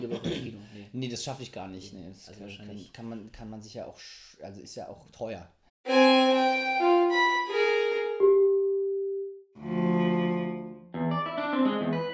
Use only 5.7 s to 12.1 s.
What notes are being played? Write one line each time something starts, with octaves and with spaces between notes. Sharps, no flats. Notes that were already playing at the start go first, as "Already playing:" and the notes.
C4 G#5
G5
F4
B5
G#4 A#4
G4
D2 F3
E2
D5
E4
D4
C4
G#3
E2
B4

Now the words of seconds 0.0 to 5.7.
jede Woche ins Kino? Nee. Nee, das schaffe ich gar nicht. Nee, das Also kann, wahrscheinlich- kann, kann, man, kann man sich ja auch, also ist ja auch teuer.